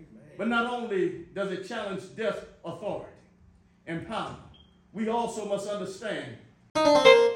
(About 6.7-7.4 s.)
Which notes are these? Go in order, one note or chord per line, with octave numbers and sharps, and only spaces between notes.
D#4
D4
C4
A#3 C5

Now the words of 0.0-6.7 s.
But not only does it challenge death's authority and power, we also must understand